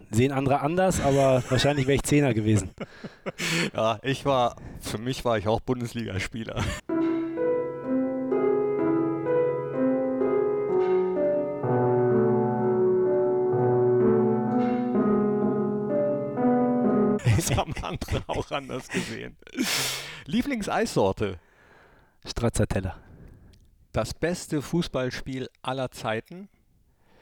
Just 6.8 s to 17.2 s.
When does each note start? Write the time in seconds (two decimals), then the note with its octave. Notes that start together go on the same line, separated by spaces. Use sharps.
6.89 E4
7.37 B4
7.84 C4
8.31 G#4
8.79 E4
9.26 B4
9.74 C4
10.21 G#4
10.69 F#3
11.16 D4
11.63 B2
12.10 A3
12.58 F#3
13.06 D4
13.52 B2
14.00 A3
14.47 B3
14.95 G#3
15.42 G#3
15.90 D4
16.37 B3
16.84 G#3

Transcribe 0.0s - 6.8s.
Sehen andere anders, aber wahrscheinlich wäre ich Zehner gewesen. Ja, ich war, für mich war ich auch Bundesligaspieler.